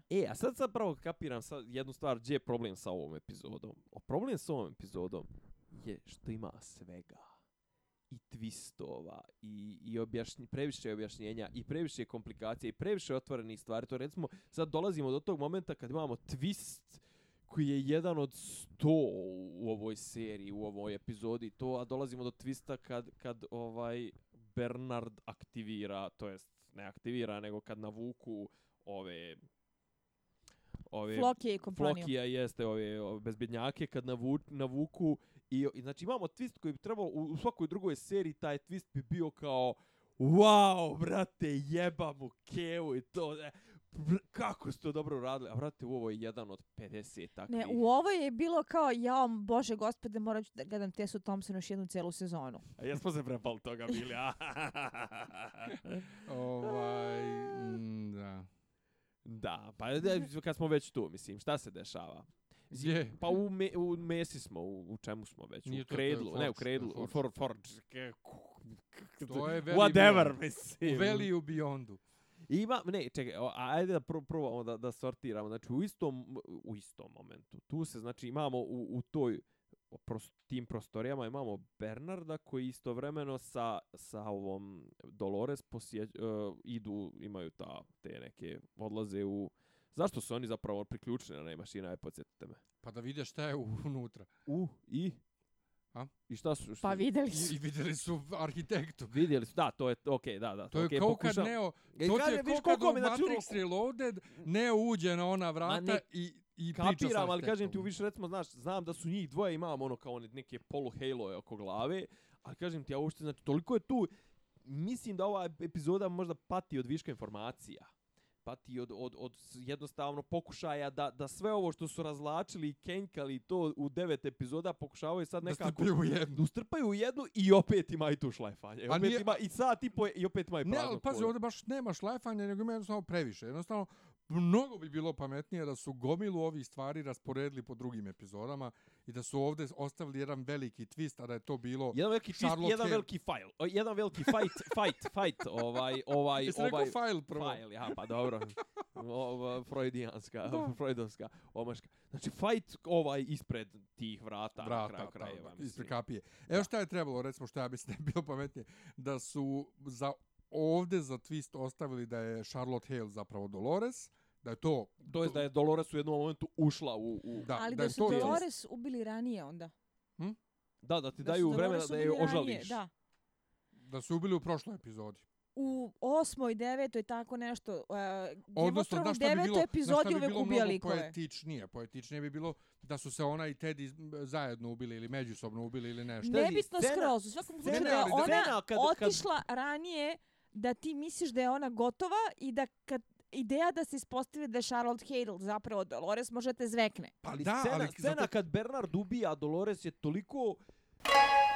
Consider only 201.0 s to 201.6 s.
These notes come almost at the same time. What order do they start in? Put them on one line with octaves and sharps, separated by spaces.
D#5 C#5 B5 G#5